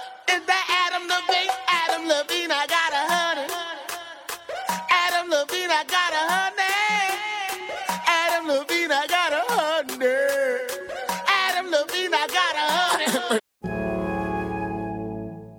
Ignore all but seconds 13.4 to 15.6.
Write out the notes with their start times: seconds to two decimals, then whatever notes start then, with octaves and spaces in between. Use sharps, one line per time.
13.64 A1 D2 A2 F#3 G#4 G#5